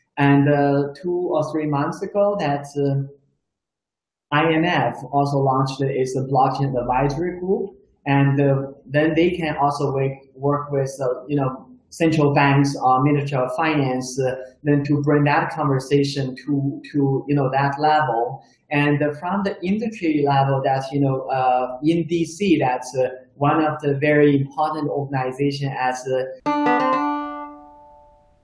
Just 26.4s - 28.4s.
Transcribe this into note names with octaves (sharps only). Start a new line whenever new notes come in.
D4
B3
C4
D4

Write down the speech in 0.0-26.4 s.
And uh, two or three months ago, that uh, IMF also launched its blockchain advisory group, and then they can also work, work with you know central banks or Ministry of Finance, uh, then to bring that conversation to to you know that level, and from the industry level, that you know uh, in DC, that's uh, one of the very important organization as the